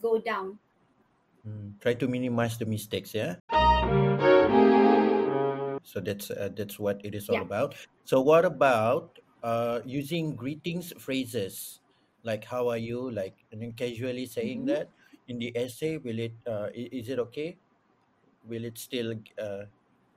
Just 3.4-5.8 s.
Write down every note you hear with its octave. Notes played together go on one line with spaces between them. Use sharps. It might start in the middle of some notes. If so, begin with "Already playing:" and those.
B1 D#5 A#5
C#3 G3 A#3
C#4 D#4 F#4 A4 A#4 C#5
A3 A#3 C4 D#4 G4 G#4
C#3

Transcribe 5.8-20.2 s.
So that's uh, that's what it is all yeah. about. So what about uh, using greetings phrases like how are you? Like and then casually saying mm-hmm. that in the essay will it uh, is it okay? Will it still uh,